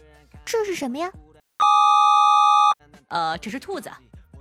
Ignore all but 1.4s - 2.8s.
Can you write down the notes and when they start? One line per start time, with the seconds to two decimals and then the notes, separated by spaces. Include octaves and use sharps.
1.60 G#5 D6 D#6